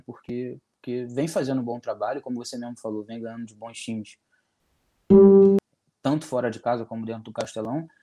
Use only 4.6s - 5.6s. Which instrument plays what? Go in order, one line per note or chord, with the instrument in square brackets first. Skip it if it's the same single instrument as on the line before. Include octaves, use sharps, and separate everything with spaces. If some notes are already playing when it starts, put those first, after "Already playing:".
[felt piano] G3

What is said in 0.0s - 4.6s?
Porque, porque vem fazendo um bom trabalho, como você mesmo falou, vem ganhando de bons times,